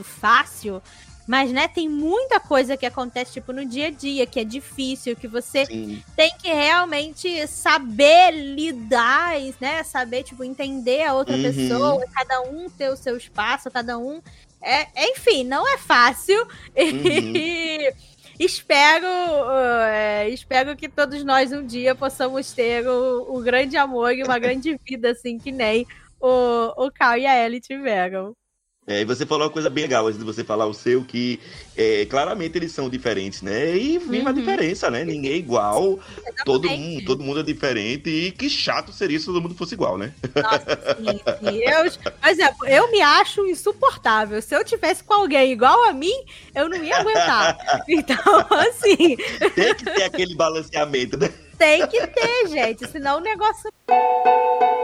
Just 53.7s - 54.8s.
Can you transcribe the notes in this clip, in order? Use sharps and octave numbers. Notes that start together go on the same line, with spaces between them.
B4 F#5 A5
B4 F#5 A5
B4 F#5 A5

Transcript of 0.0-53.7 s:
fácil, mas, né, tem muita coisa que acontece, tipo, no dia a dia, que é difícil, que você Sim. tem que realmente saber lidar, né, saber, tipo, entender a outra Uhum. pessoa, cada um ter o seu espaço, cada um... É, enfim, não é fácil. Uhum. E espero, é, espero que todos nós um dia possamos ter o, o grande amor e uma grande vida, assim, que nem o, o Cal e a Ellie tiveram. É, e você falou uma coisa bem legal antes de você falar o seu, que é, claramente eles são diferentes, né? E viva a Uhum. diferença, né? Ninguém é igual, todo mundo, todo mundo é diferente. E que chato seria se todo mundo fosse igual, né? Nossa, sim, sim. Eu, por exemplo, eu me acho insuportável. Se eu tivesse com alguém igual a mim, eu não ia aguentar. Então, assim, Tem que ter aquele balanceamento, né? tem que ter, gente. Senão o negócio